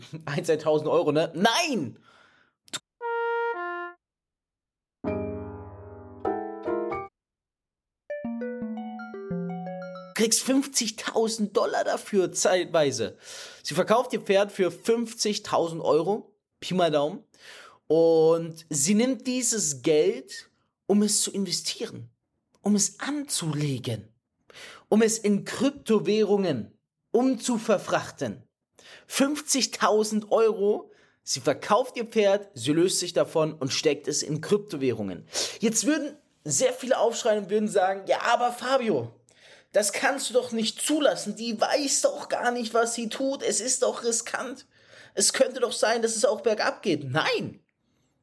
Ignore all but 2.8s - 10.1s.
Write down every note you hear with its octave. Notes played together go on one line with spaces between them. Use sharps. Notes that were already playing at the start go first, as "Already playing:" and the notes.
A#4
F4
E2 G2 G#4 D#5 D7
G#3 E4 A4 F#5 G5
G#3 E4 F4 A#4 D#5
G5 D6 C#7
D5
A#3
B4
A3
F#5
F6
G4
F3
F#5
C#5
F6
E6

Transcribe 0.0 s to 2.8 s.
1.000 Euro, ne? Nein! Du